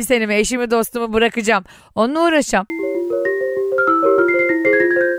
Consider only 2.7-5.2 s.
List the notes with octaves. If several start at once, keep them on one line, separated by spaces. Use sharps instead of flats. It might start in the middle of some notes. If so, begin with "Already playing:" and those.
Already playing: E4 C7
G4 C#5
F4
A#4 C#5
G4 A#6
C5
G4
C5
F6
E4 E6
G4 A#4 C#5
F4 F6
C7
C5
C7
E4 A#6
G#4 C5 C7
G#6
F4 A#6
G#6
C5 G6